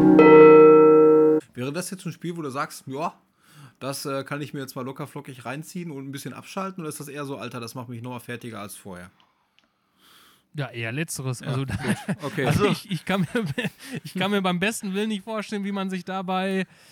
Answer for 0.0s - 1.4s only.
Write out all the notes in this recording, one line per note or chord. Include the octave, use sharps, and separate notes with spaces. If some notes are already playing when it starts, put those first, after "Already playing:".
Already playing: D#3 F#3 C#4
A#4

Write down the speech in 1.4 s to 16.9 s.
Wäre das jetzt ein Spiel, wo du sagst, ja, das äh, kann ich mir jetzt mal locker flockig reinziehen und ein bisschen abschalten? Oder ist das eher so, Alter, das macht mich nochmal fertiger als vorher? Ja, eher letzteres. Also, ja, okay. also ich, ich, kann mir, ich kann mir beim besten Willen nicht vorstellen, wie man sich dabei